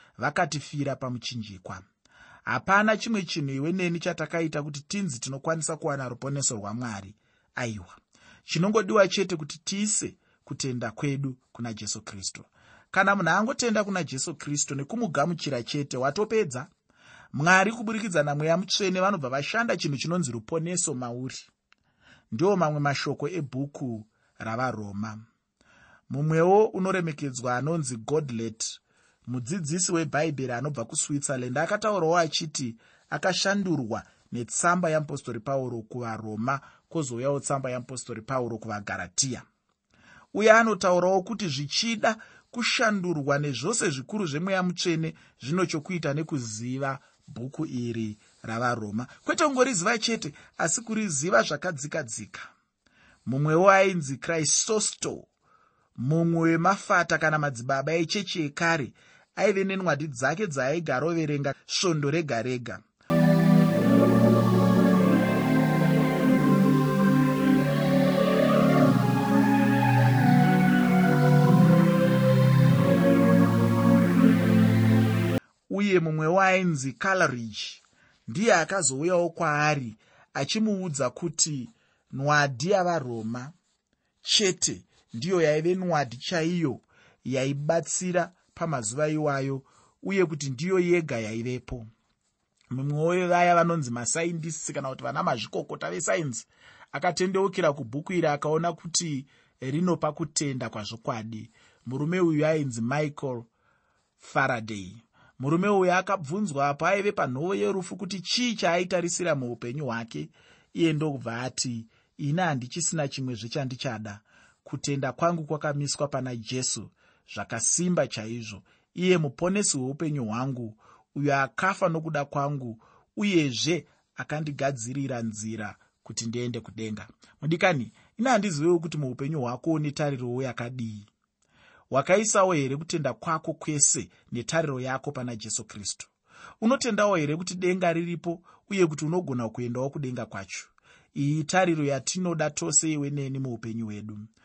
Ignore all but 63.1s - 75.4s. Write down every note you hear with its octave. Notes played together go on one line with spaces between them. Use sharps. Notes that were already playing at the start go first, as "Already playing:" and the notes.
Already playing: E3 G3 B3 D5
A#2 F#3 A3 C#4 D5
C#5
C#5
D#3 F#3 A3 C4 C5
C5
D3 G3 C4 C5
D3 F#3 A3 C4 C#5
D5
D#5
F5
B2 G#3 C#4 G#5
A5
G#5
G5
D3 F#3 B3 F#5
F5
B4
C3 E3 G3 C5
A2 F3 A#3 C#4 C#5
A2 F3 A3 C4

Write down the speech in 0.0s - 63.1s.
vakatifira pamuchinjikwa. Hapana chimwe chinhu iwe neni chatakaita kuti tinzi tinokwanisa kuwana ruponeso rwamwari aiwa. Chinongodiwa chete kuti tiise kutenda kwedu kuna jesu kristu kana munhu angotenda kuna jesu kristu nekumugamuchira chete watopedza? Mwari kuburikidza namweya mutsvene vanobva vashanda chinhu chinonzi ruponeso mauri. Ndiwo mamwe mashoko ebhuku ravaroma. Mumwewo unoremekedzwa anonzi godlet mudzidzisi webhaibheri anobva kuswitzerland akataurawo achiti akashandurwa netsamba yeapostori pauro kuvaroma kwozouyawo tsamba yeapostori pauro kuvagaratiya uye anotaurawo kuti zvichida kushandurwa nezvose zvikuru zvemweya mutsvene zvino chokuita nekuziva bhuku iri ravaroma. Kwete kungoriziva chete asi kuriziva zvakadzika dzika mumwewo ainzi kristosto mumwe wemafata kana madzibaba echechi yekare aive nenwadi dzake dzaaigara svondo rega rega